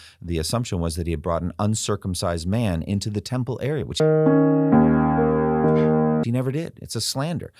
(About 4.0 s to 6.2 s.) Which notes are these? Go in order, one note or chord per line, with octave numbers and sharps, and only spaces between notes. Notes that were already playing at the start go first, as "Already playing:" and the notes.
Already playing: D#3
C#4
D#2
A#3
D#3